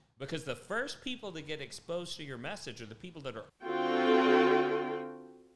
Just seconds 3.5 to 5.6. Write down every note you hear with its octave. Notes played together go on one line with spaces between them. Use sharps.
D3 C4 F4 F#4 A4 G5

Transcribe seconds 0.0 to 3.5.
because the first people to get exposed to your message are the people that are